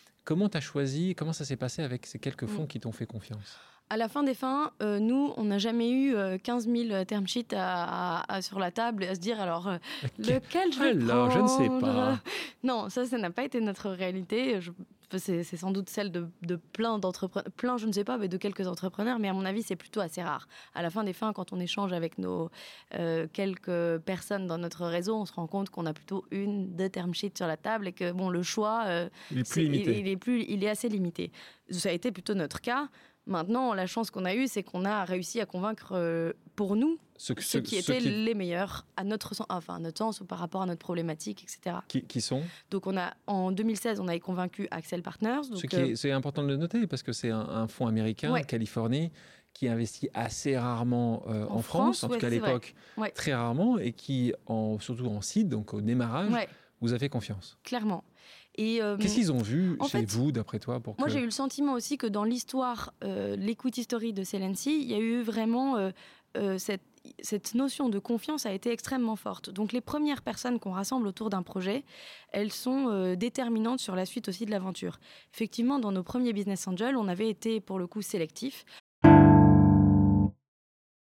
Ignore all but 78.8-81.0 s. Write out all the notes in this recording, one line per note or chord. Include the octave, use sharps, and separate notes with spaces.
D2 G2 D3 E4